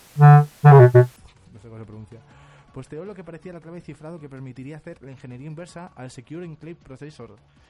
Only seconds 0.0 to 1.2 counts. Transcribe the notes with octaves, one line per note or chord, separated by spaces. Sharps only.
D3
D3
C#3
B2
B2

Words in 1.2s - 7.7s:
no sé cómo se pronuncia, posteó lo que parecía la clave de cifrado que permitiría hacer la ingeniería inversa al Secure Enclave Processor